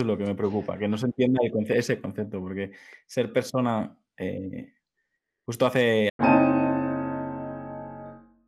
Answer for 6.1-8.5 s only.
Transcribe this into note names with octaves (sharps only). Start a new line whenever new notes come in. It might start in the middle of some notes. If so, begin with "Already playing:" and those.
F#1 C4 C#4 D#4 A5 D#7